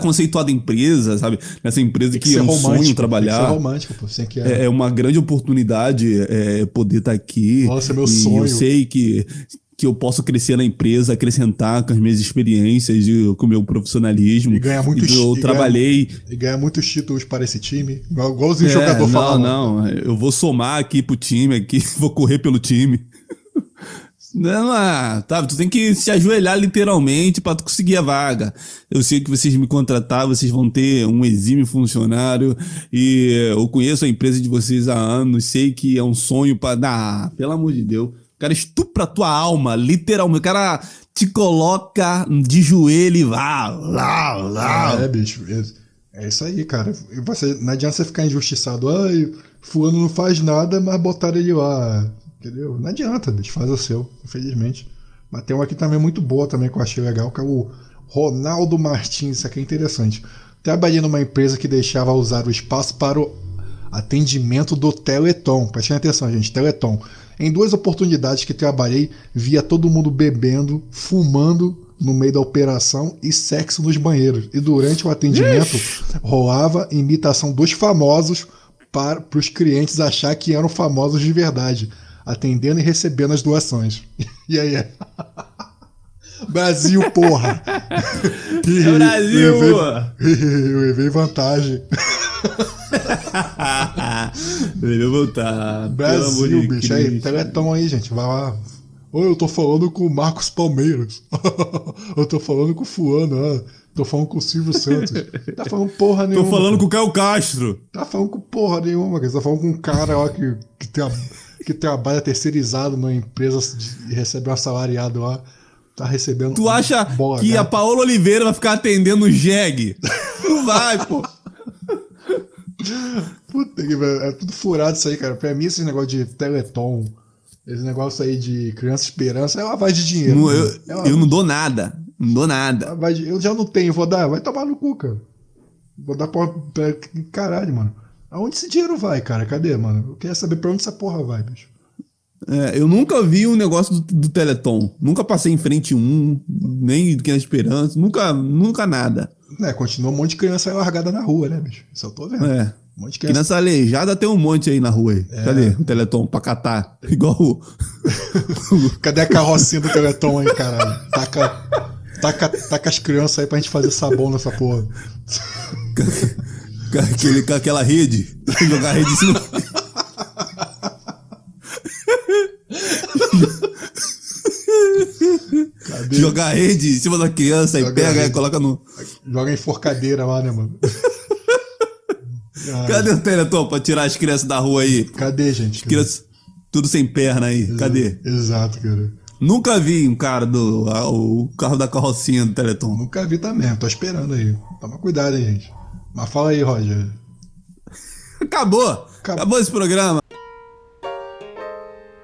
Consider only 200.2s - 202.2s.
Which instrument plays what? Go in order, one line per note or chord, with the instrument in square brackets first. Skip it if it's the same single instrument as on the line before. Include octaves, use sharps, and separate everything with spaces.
[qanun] A#4 B5
[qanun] G4 [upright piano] A#4 C#5 F5
[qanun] G#3
[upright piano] A4 C5 D#5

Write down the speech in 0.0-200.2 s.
conceituada empresa, sabe? Nessa empresa Tem que, é um sonho que trabalhar. ser romântico, pô. Você que É, é uma grande oportunidade é, poder estar aqui. Nossa, meu e sonho. Eu sei que, que eu posso crescer na empresa, acrescentar com as minhas experiências e com o meu profissionalismo. E ganhar muito E Eu e trabalhei. e ganhar muitos títulos para esse time. Igual, igualzinho o É, jogador não, não, eu vou somar aqui pro time, aqui, vou correr pelo time. Não, ah, tá, tu tem que se ajoelhar literalmente pra tu conseguir a vaga. Eu sei que vocês me contratar, vocês vão ter um exímio funcionário e eu conheço a empresa de vocês há anos, sei que é um sonho pra. Ah, pelo amor de Deus. O cara estupra a tua alma, literalmente. O cara te coloca de joelho e vá, lá, lá. É, bicho. É, é isso aí, cara. Você, não adianta você ficar injustiçado. Ai, fulano não faz nada, mas botaram ele lá. Entendeu? Não adianta, bicho. Faz o seu, infelizmente. Mas tem uma aqui também muito boa também que eu achei legal, que é o Ronaldo Martins. Isso aqui é interessante. Trabalhei numa empresa que deixava usar o espaço para o atendimento do Teleton. Prestem atenção, gente. Teleton. Em duas oportunidades que trabalhei, via todo mundo bebendo, fumando no meio da operação e sexo nos banheiros. E durante o atendimento rolava imitação dos famosos para os clientes achar que eram famosos de verdade, atendendo e recebendo as doações. E aí? Brasil, porra! É Brasil! Eu levei vantagem. Melhor voltar. pelo amor Brasil, de bicho. Aí, Cristo. Teletão aí, gente. Vai lá. Oi, eu tô falando com o Marcos Palmeiras. eu tô falando com o Fulano, ó. Tô falando com o Silvio Santos. Tá falando porra Tô nenhuma. falando cara. com o Caio Castro. Tá falando com porra nenhuma, cara. Você tá falando com um cara lá que, que, tra- que trabalha terceirizado numa empresa de- e recebe um assalariado lá. Tá recebendo. Tu acha bola que a. Paola Oliveira vai ficar atendendo o Jeg? Não vai, pô. Puta que é tudo furado isso aí, cara. Pra mim, esse negócio de Teleton, esse negócio aí de criança esperança é lavagem de dinheiro. Não, cara. eu, é eu lavagem não dou nada. Não dou nada. Lavagem- Eu já não tenho, vou dar, vai tomar no cu, cara. Vou dar pra caralho, mano. Aonde esse dinheiro vai, cara? Cadê, mano? Eu queria saber pra onde essa porra vai, bicho. É, eu nunca vi um negócio do, do Teleton. Nunca passei em frente um, nem de Criança Esperança. Nunca, nunca nada. É, continua um monte de criança aí largada na rua, né, bicho? Isso eu tô vendo. É. Um monte de criança. Criança aleijada tem um monte aí na rua aí. É. Cadê o Teleton pra catar? Igual o. Cadê a carrocinha do Teleton aí, caralho? Taca, taca, taca as crianças aí pra gente fazer sabão nessa porra. com aquele, com aquela rede. Jogar a rede em cima. Jogar a rede em cima da criança e Joga a pega e coloca no. Joga enforcadeira lá, né, mano? Cadê o Teleton pra tirar as crianças da rua aí? Cadê, gente? Crianças tudo sem perna aí. Cadê? Exato, cara. Nunca vi um cara do. a- o carro da carrocinha do Teleton. Nunca vi também, tô esperando aí. Toma cuidado aí, gente. Mas fala aí, Roger. Acabou! Acabou esse programa.